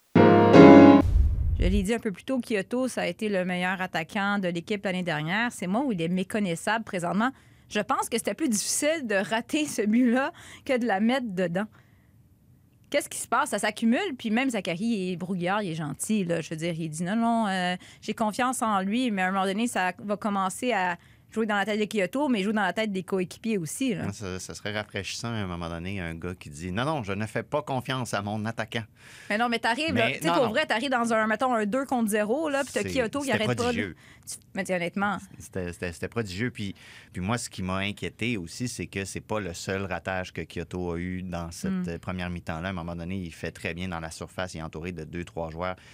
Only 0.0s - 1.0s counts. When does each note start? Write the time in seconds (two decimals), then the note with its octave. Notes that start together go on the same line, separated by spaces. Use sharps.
0.16 G#2 F3 A#3
0.53 G2 E3 G#3 C#4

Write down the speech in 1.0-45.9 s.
Je l'ai dit un peu plus tôt, Kyoto, ça a été le meilleur attaquant de l'équipe l'année dernière. C'est moi où il est méconnaissable présentement. Je pense que c'était plus difficile de rater ce but-là que de la mettre dedans. Qu'est-ce qui se passe? Ça s'accumule, puis même Zachary est brouillard, il est gentil. Je veux dire, il dit non, non, euh, j'ai confiance en lui, mais à un moment donné, ça va commencer à jouer dans la tête de Kyoto, mais jouer dans la tête des coéquipiers aussi. là. Ça, ça serait rafraîchissant à un moment donné, un gars qui dit Non, non, je ne fais pas confiance à mon attaquant. Mais non, mais t'arrives, Mais là, tu sais, pour non. vrai, t'arrives dans un, mettons, un 2 contre 0, là, puis t'as Kyoto qui arrête pas. de- prodigieux. Mais honnêtement, C'était- prodigieux. Puis, puis moi, ce qui m'a inquiété aussi, c'est que c'est pas le seul ratage que Kyoto a eu dans cette Mm. euh, première mi-temps-là. À un moment donné, il fait très bien dans la surface. Il est entouré de deux, trois joueurs.